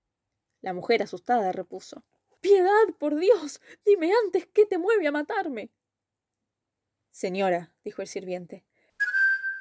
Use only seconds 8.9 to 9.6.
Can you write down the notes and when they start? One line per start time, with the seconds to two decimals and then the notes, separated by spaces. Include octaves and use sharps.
9.00 G#6
9.06 F#6
9.12 G6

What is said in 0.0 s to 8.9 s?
La mujer asustada repuso Piedad, por Dios. Dime antes qué te mueve a matarme. Señora, dijo el sirviente,